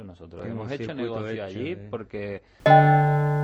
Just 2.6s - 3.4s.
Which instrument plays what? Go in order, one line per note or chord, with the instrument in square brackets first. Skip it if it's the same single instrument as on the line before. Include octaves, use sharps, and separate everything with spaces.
[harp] D3 [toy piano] D#5 G5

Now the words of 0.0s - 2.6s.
Nosotros hemos hecho negocio hecho, allí ¿eh? porque